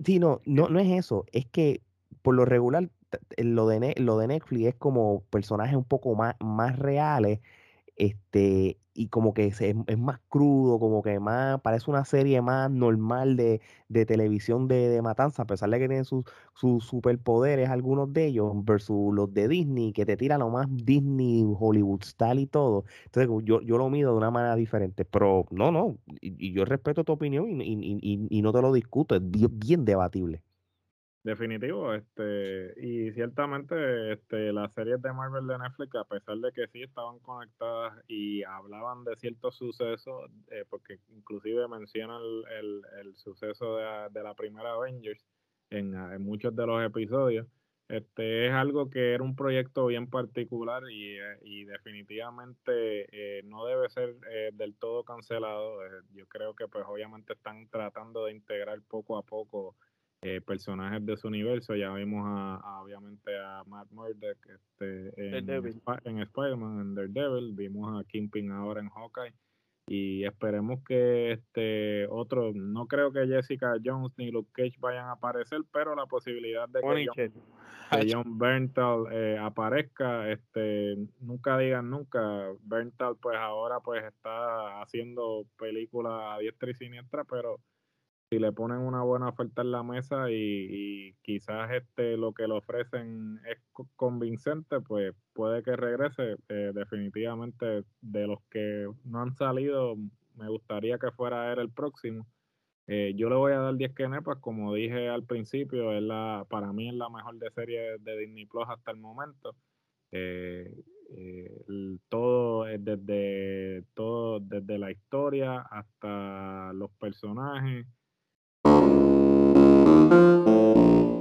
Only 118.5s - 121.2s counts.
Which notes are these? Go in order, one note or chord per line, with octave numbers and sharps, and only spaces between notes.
D2
C#2
C#2
D#2
F3
A2
A#1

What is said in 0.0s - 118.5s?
sí, no, no, no es eso. Es que por lo regular, lo de, lo de Netflix es como personajes un poco más, más reales este y como que es, es, más crudo, como que más, parece una serie más normal de, de televisión de, de, matanza, a pesar de que tienen sus, sus superpoderes algunos de ellos, versus los de Disney, que te tiran lo más Disney, Hollywood style y todo. Entonces yo, yo lo mido de una manera diferente, pero no, no, y, yo respeto tu opinión y, y, y, no te lo discuto, es bien debatible. Definitivo, este, y ciertamente este, las series de Marvel de Netflix, a pesar de que sí estaban conectadas y hablaban de ciertos sucesos, eh, porque inclusive mencionan el, el, el suceso de, de, la primera Avengers en, muchos de los episodios, este, es algo que era un proyecto bien particular y, eh, y definitivamente eh, no debe ser eh, del todo cancelado. Eh, yo creo que pues obviamente están tratando de integrar poco a poco eh, personajes de su universo. Ya vimos a, a obviamente a Matt Murdock este, en, en Spider-Man, en Daredevil, vimos a Kingpin ahora en Hawkeye. Y esperemos que este otro, no creo que Jessica Jones ni Luke Cage vayan a aparecer, pero la posibilidad de que John, que John Berntal eh, aparezca, este, nunca digan nunca. Berntal pues ahora pues está haciendo películas a diestra y siniestra, pero si le ponen una buena oferta en la mesa y, y, quizás este lo que le ofrecen es convincente, pues puede que regrese. Eh, definitivamente de los que no han salido, me gustaría que fuera él el próximo. Eh, yo le voy a dar 10 kenepas, como dije al principio, es la, para mí es la mejor de serie de Disney Plus hasta el momento. Eh, eh, todo desde todo desde la historia hasta los personajes